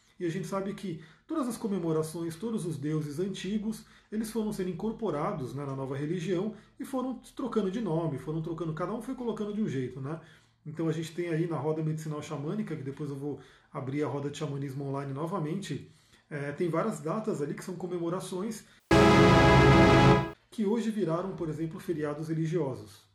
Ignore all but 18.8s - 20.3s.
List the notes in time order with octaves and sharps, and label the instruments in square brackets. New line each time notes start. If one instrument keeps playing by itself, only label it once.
[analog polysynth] G#1 C#2 C3 F#3 E4 G#4